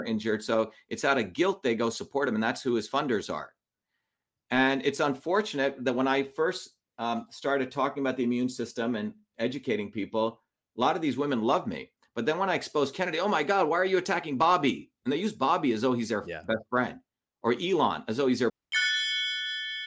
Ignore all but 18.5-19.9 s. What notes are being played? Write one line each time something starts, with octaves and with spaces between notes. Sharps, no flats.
F#6 A6 C#7 G7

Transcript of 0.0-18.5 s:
are injured. So it's out of guilt they go support him, and that's who his funders are. And it's unfortunate that when I first um, started talking about the immune system and educating people, a lot of these women love me. But then when I exposed Kennedy, oh my God, why are you attacking Bobby? And they use Bobby as though he's their yeah. best friend, or Elon as though he's their